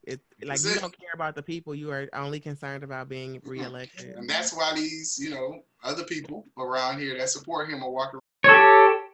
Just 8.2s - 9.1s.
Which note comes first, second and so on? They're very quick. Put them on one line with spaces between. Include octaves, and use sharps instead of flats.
C#5 A4 G4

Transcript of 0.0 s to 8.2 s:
It's like That's you it. don't care about the people; you are only concerned about being hmm. reelected. And that's why these, you know, other people around here that support him are walking